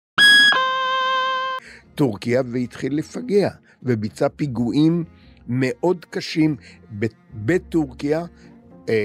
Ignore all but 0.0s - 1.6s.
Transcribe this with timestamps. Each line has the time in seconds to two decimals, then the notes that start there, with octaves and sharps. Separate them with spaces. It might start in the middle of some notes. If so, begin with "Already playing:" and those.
0.19 G#6
0.55 C5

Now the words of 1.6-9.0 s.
טורקיה והתחיל לפגע וביצע פיגועים מאוד קשים בטורקיה uh,